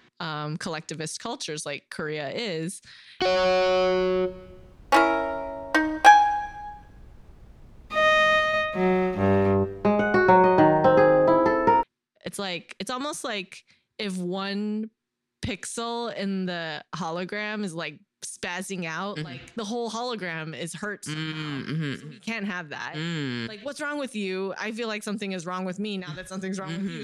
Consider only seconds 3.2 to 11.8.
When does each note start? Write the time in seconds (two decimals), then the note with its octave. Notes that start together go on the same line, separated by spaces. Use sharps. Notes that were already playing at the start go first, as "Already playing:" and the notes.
3.22 F#4 C#5
4.92 C#4 E4 A#4
5.74 D#4
6.05 G5 G#5
7.93 D#5
8.75 F#3
9.18 G2
9.85 G#3
9.99 F#5
10.14 F#4
10.28 F#3
10.44 D#5
10.58 D#3
10.84 C4
10.97 G#4
11.27 E4
11.46 A4
11.67 A#4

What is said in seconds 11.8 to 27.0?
It's like it's almost like if one pixel in the hologram is like spazzing out. Like the whole hologram is hurt somehow. Mm-hmm. So we can't have that. Mm. Like, what's wrong with you? I feel like something is wrong with me now that something's wrong with you.